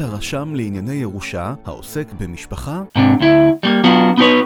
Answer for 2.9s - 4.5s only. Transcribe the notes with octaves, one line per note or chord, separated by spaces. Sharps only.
G#2 C3 D4
D2 E4
G3 A3 A#3
F#3 B3 D4 F4 F#4
B3 D#4 F#4 G#4 B4 C#5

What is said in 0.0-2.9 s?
הרשם לענייני ירושה, העוסק במשפחה,